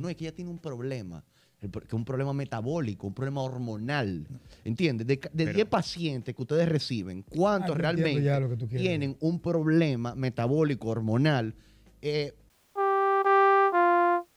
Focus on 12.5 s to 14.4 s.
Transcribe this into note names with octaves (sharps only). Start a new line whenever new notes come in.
G4
G4
F4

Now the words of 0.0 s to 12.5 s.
No, es que ella tiene un problema, que un problema metabólico, un problema hormonal. ¿Entiendes? De, de Pero- 10 pacientes que ustedes reciben, ¿cuántos Ah, realmente tienen un problema metabólico hormonal? eh,